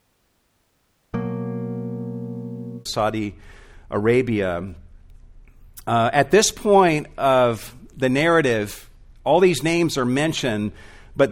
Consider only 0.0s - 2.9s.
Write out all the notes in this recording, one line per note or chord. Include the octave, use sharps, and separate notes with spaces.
B2 F#3 A#3